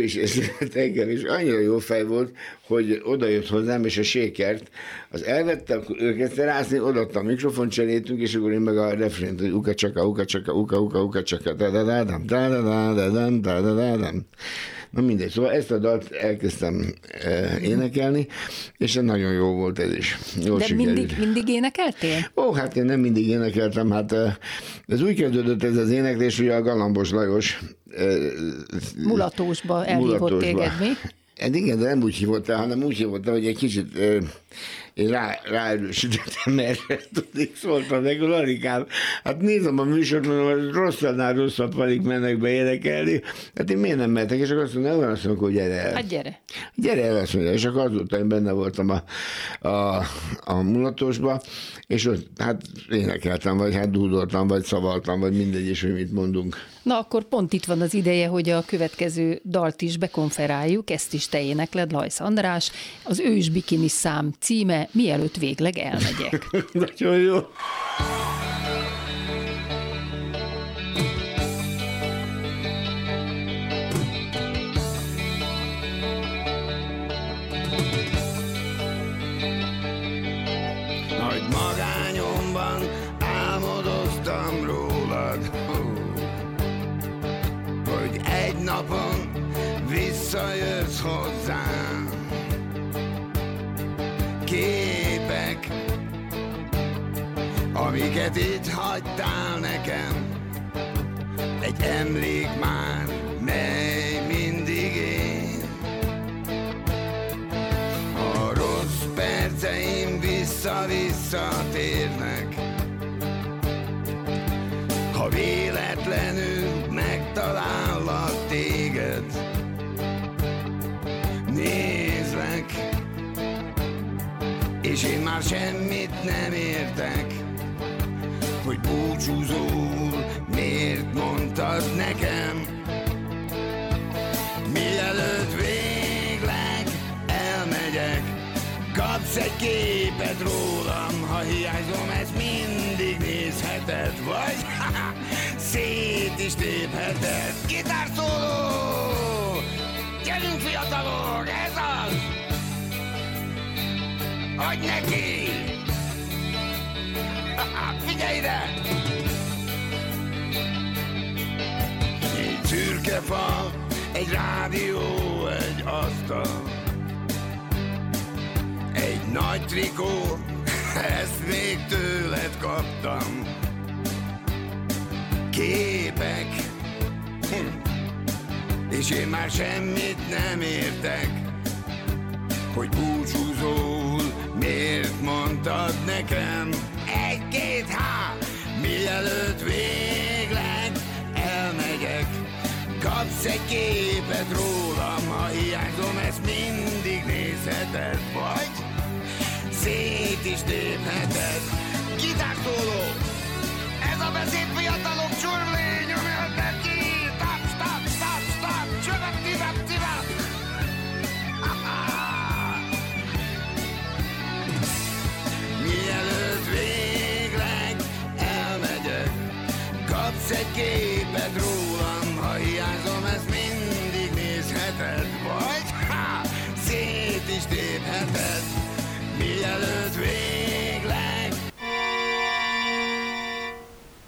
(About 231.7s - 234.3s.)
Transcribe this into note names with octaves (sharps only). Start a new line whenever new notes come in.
A#3 F#4 B5 A6 A#6 D7